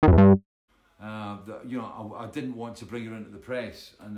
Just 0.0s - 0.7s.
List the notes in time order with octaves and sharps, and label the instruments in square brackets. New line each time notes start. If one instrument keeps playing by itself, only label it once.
[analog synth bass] D#3
F#2
E2
G2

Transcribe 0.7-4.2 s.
Uh, that you know, I, I, didn't want to bring her into the press, and